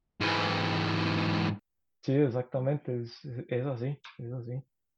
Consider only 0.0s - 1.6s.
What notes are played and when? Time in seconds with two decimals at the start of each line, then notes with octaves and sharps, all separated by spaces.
0.21 G#2 E3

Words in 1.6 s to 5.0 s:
Sí, exactamente, es, es así, es así.